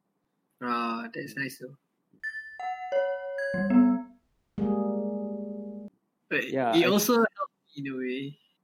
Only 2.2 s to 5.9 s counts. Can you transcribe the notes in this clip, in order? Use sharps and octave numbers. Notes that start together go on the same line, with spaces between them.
A6
F#5
C#5
G#6
G3
B3
G3 G#3 A#3 G#4